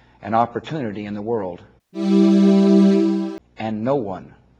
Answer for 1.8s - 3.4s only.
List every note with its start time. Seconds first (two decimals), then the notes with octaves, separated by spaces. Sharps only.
1.92 G3 E4 G4